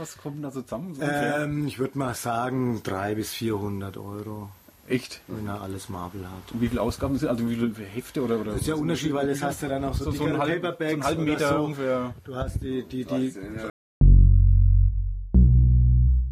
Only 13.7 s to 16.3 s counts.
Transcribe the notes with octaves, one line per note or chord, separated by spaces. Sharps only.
F#1
B1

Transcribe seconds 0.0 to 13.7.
Was kommt da so zusammen? So? Ähm, ich würde mal sagen 300 bis 400 Euro, Echt? wenn er alles Marvel hat. Und wie viele Ausgaben sind, also wie viele Hefte oder, oder Das ist ja Unterschied, weil das hast du dann auch so, so, so einen halben, so Paperbacks einen halben Meter so. ungefähr. Du hast die, die, die,